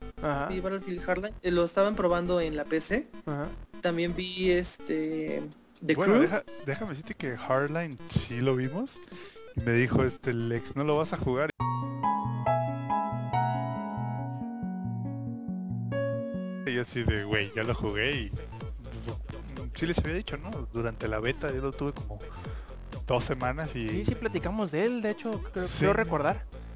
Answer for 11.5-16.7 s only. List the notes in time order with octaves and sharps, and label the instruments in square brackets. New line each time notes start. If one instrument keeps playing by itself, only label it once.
[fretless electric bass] B2 [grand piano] A#5 C#6
[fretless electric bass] C#4
[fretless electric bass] G#3 [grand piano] G#5 B5
[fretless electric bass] B2
[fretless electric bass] B2 [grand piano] E5 G#5
[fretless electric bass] C#4
[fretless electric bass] G#3 [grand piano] G#5 B5
[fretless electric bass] B2
[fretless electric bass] B2 [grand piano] F#5 A#5
[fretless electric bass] C#4
G#3
B2
C#4
A#3
F#3
A#2
C#4
A#3
F#3
A#2
[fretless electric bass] C#4 [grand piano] C#5
[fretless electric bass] A#3
F#3